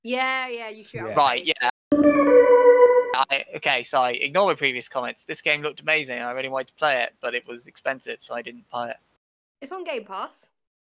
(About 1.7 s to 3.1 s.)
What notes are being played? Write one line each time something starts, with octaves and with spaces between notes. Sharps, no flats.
D4
D5
C#5
B4